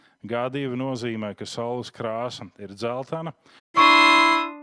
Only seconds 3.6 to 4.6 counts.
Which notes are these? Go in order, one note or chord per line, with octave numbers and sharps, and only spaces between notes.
D4 E4 C6 C#6 D#6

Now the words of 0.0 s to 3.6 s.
G2 nozīmē, ka saules krāsa ir dzeltena,